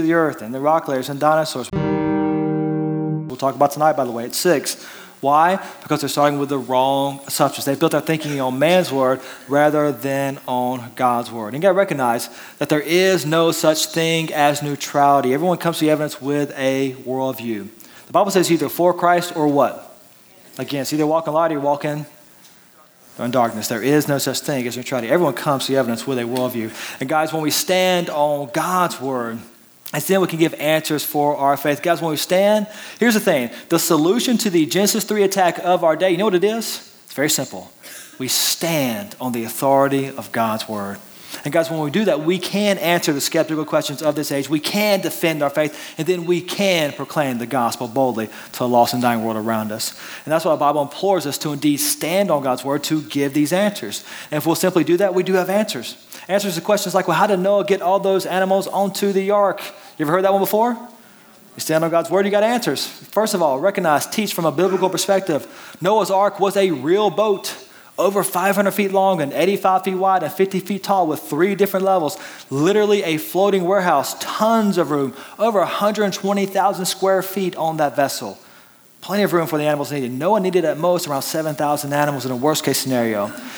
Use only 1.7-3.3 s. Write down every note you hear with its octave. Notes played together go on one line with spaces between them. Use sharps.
D#3 G3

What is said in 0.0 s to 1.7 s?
the earth and the rock layers and dinosaurs.